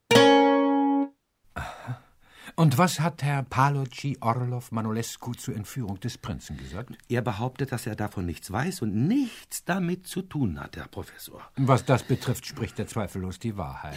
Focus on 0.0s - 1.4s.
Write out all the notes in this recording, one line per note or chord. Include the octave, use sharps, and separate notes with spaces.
C#4 A#4